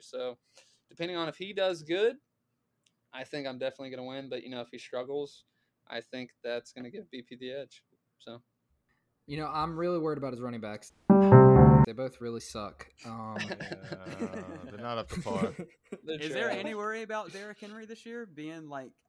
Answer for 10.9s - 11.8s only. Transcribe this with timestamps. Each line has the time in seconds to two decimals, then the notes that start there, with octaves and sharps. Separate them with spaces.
11.10 G3
11.32 C3
11.56 D2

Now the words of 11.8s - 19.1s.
They both really suck. Um, Yeah, they're not up to par. they're Is there any worry about Derrick Henry this year being like?